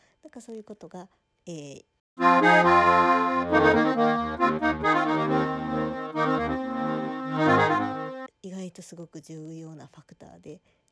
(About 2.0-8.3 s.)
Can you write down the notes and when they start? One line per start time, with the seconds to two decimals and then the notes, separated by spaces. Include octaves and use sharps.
2.19 F3 C4 F4
2.42 F3 D#4 G#4
2.63 F2 C4 F4
2.86 F3
3.08 F2
3.30 F2
3.51 D#3 A#3 D#4
3.62 A#3 D#4
3.73 D#3 A#3
3.84 C4
3.95 D#3 A#3
4.18 D#2
4.39 D#2 C4 F4
4.61 D#2 A#3 D#4
4.83 D#3 D#4 G#4
4.94 C4 F4
5.04 D#2 A#3 D#4
5.16 A#3
5.27 D#3 C4
5.49 D#2
5.71 D#3
5.93 D#3
6.15 D#3 A#3 D#4
6.26 C4
6.37 D#2 A#3
6.48 C4
6.59 D#2
6.80 D#3
7.02 D#3
7.24 D#3
7.37 D#4
7.46 G#2 C4 F4
7.57 D#4 G#4
7.68 G#2 C4 F4
7.79 C4
7.90 D#3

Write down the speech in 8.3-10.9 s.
意外とすごく重要なファクターで